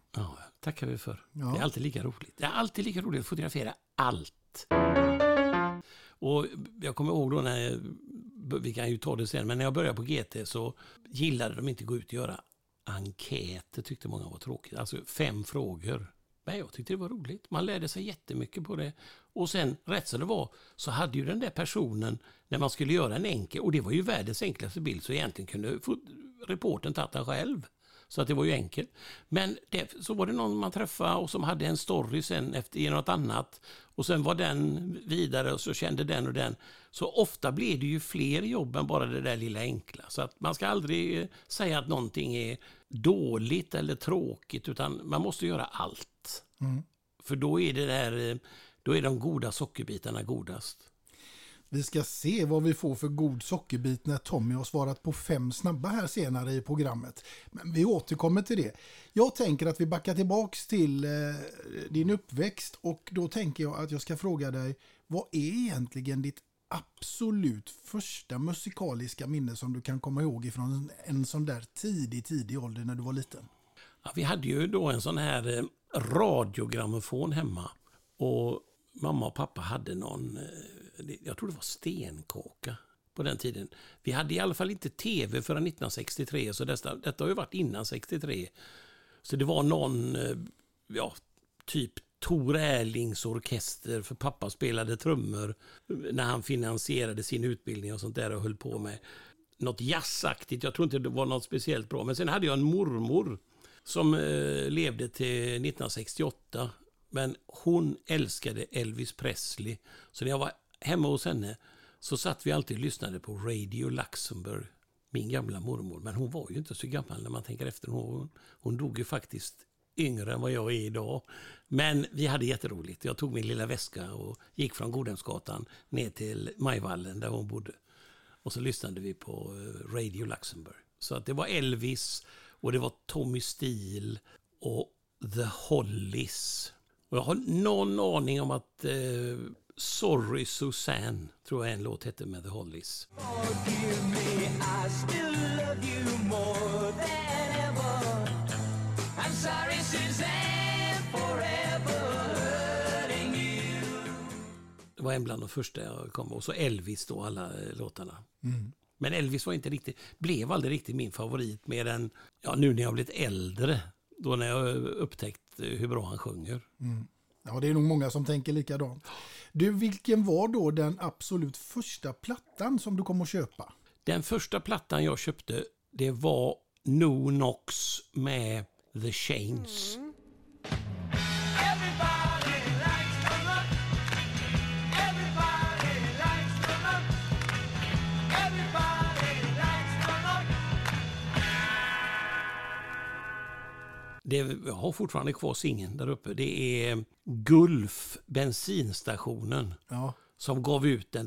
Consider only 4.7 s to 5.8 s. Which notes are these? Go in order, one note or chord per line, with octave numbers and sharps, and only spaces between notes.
E2 C#3 E3 F3 E4
C#4 C#5
D4 D5
C#4 C#5
F3 F4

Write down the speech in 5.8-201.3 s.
Och jag kommer ihåg då när, vi kan ju ta det sen, men när jag började på GT så gillade de inte att gå ut och göra enkäter, tyckte många var tråkigt. Alltså fem frågor. Men jag tyckte det var roligt. Man lärde sig jättemycket på det. Och sen, rätt som det var, så hade ju den där personen, när man skulle göra en enkel, och det var ju världens enklaste bild, så egentligen kunde reporten tagit den själv. Så att det var ju enkelt. Men det, så var det någon man träffade och som hade en story sen efter i något annat. Och sen var den vidare och så kände den och den. Så ofta blir det ju fler jobb än bara det där lilla enkla. Så att man ska aldrig säga att någonting är dåligt eller tråkigt utan man måste göra allt. Mm. För då är det där, då är de goda sockerbitarna godast. Vi ska se vad vi får för god sockerbit när Tommy har svarat på fem snabba här senare i programmet. Men vi återkommer till det. Jag tänker att vi backar tillbaks till eh, din uppväxt och då tänker jag att jag ska fråga dig vad är egentligen ditt absolut första musikaliska minne som du kan komma ihåg ifrån en sån där tidig, tidig ålder när du var liten? Ja, vi hade ju då en sån här eh, radiogrammofon hemma och mamma och pappa hade någon, eh, jag tror det var stenkaka på den tiden. Vi hade i alla fall inte tv förrän 1963, så detta, detta har ju varit innan 63. Så det var någon, eh, ja, typ Tor Erlings orkester, för pappa spelade trummor när han finansierade sin utbildning och sånt där och höll på med något jazzaktigt. Jag tror inte det var något speciellt bra. Men sen hade jag en mormor som eh, levde till 1968 men hon älskade Elvis Presley. Så när jag var hemma hos henne så satt vi alltid och lyssnade på Radio Luxemburg. Min gamla mormor. Men hon var ju inte så gammal när man tänker efter. Hon, hon dog ju faktiskt yngre än vad jag är idag. Men vi hade jätteroligt. Jag tog min lilla väska och gick från Godhemsgatan ner till Majvallen där hon bodde. Och så lyssnade vi på eh, Radio Luxemburg. Så att det var Elvis och det var Tommy Steele och The Hollies. Och jag har någon aning om att eh, Sorry Susanne, tror jag en låt hette med The Hollies. Det var en bland de första jag kom Och så Elvis då, alla eh, låtarna. Men Elvis var inte riktigt, blev aldrig riktigt min favorit mer än ja, nu när jag blivit äldre. Då när jag upptäckt hur bra han sjunger. Ja, det är nog många som tänker likadant. Du, vilken var då den absolut första plattan som du kom att köpa? Den första plattan jag köpte, det var No Nox med The Chains. Det jag har fortfarande kvar singeln där uppe. Det är Gulf bensinstationen Ja, som gav ut den.